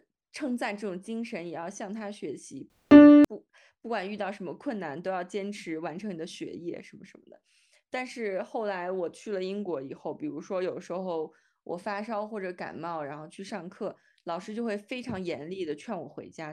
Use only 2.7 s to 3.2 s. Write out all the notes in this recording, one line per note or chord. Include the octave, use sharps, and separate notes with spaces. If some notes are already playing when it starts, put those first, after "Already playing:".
D4